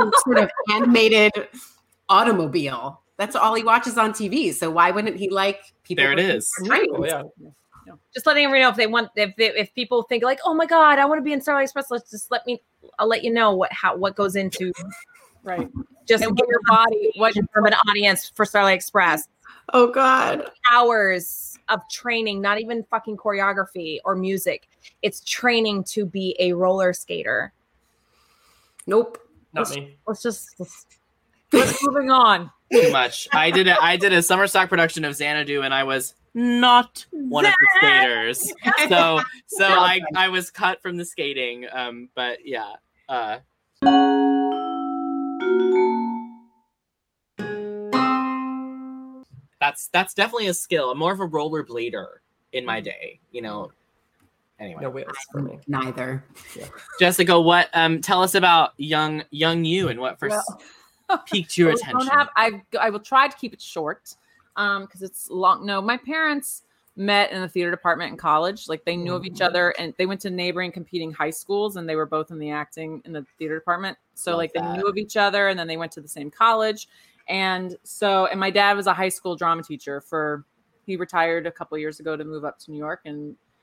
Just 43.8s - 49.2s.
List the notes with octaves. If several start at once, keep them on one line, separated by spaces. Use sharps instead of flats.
C#4 G#4 F#5 A#5
E4
A#3 F4 F#4
F#4
A#3 A5
G#3
C4 C6 D#6 E6